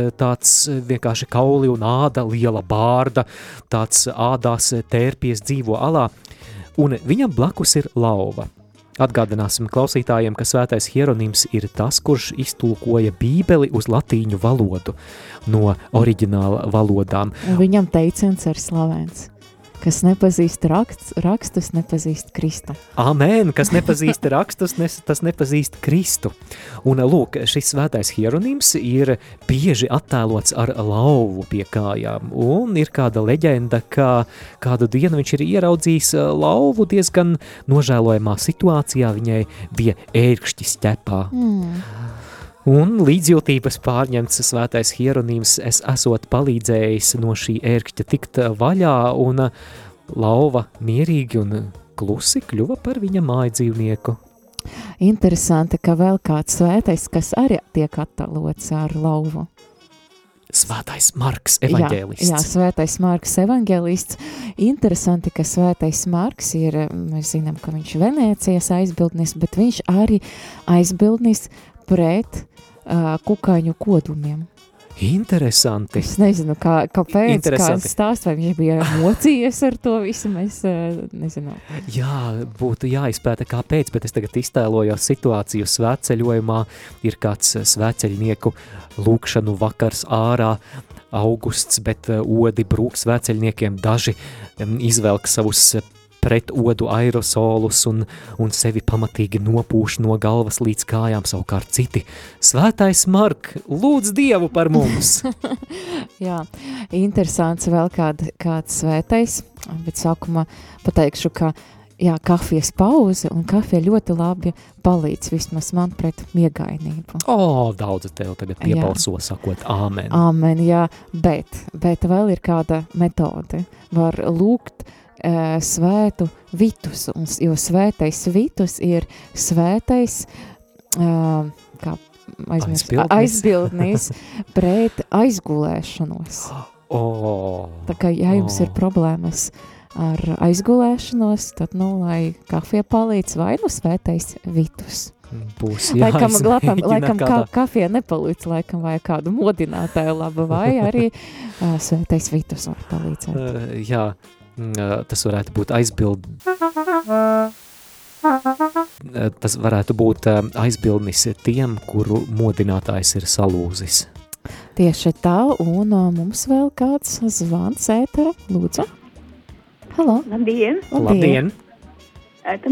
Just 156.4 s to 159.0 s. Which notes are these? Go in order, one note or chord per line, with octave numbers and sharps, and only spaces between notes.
F#4
E4
D#4
F#4
E4
A3
D#4
C4
C4
D#4
E4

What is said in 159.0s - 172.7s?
uh, tas varētu būt uh, aizbildnis tiem, kuru modinātājs ir salūzis. Tieši tā, un mums vēl kāds zvans ētera, lūdzu. Halo, Labdien! Labdien! Tā